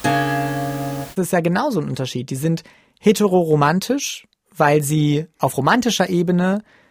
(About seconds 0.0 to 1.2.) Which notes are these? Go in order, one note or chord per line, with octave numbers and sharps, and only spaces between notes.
C#3 A#3 C#4 D4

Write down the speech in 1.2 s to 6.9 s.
es ja genauso ein Unterschied. Die sind heteroromantisch, weil sie auf romantischer Ebene